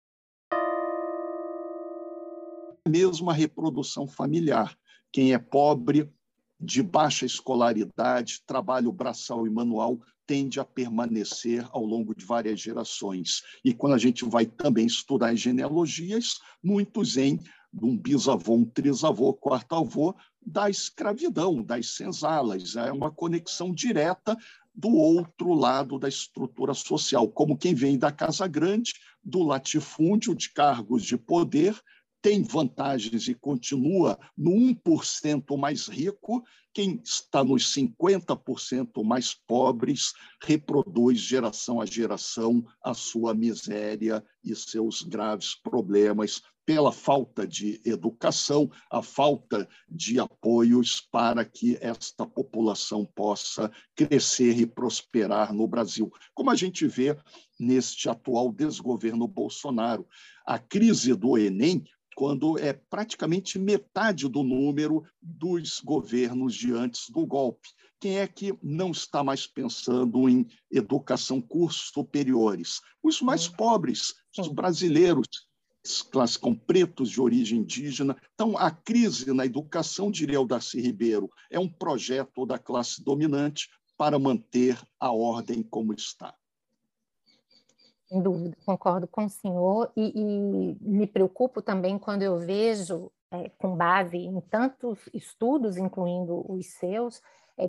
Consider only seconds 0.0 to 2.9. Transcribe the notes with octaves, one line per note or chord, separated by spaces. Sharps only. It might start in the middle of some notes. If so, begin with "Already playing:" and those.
E4 F4 D5 D#5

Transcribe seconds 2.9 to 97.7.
mesma reprodução familiar. Quem é pobre, de baixa escolaridade, trabalho braçal e manual, tende a permanecer ao longo de várias gerações. E quando a gente vai também estudar as genealogias, muitos em um bisavô, um trisavô, quarto avô, da escravidão, das senzalas. É uma conexão direta do outro lado da estrutura social, como quem vem da casa grande, do latifúndio, de cargos de poder, tem vantagens e continua no 1% mais rico, quem está nos 50% mais pobres reproduz geração a geração a sua miséria e seus graves problemas pela falta de educação, a falta de apoios para que esta população possa crescer e prosperar no Brasil. Como a gente vê neste atual desgoverno Bolsonaro, a crise do Enem quando é praticamente metade do número dos governos de antes do golpe. Quem é que não está mais pensando em educação, cursos superiores? Os mais hum. pobres, os brasileiros, classificam pretos de origem indígena. Então, a crise na educação, diria o Darcy Ribeiro, é um projeto da classe dominante para manter a ordem como está. Sem dúvida, concordo com o senhor e, e me preocupo também quando eu vejo, é, com base em tantos estudos, incluindo os seus, é